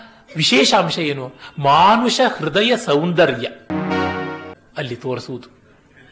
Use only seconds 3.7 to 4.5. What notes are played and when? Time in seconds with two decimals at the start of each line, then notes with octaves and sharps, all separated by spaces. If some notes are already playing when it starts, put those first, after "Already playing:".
Already playing: F#2 D#3
3.90 F#4 A#4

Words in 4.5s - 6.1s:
ಅಲ್ಲಿ ತೋರಿಸುವುದು.